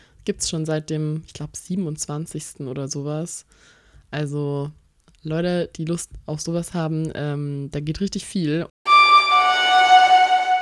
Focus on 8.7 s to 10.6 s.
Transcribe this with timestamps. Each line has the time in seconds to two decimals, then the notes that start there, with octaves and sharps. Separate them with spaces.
8.87 D6
9.36 F#5